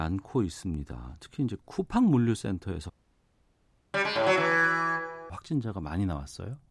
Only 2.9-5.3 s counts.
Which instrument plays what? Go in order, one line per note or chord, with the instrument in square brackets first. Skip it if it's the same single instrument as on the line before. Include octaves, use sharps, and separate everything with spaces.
[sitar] G3
G#3
A2
F#3
E3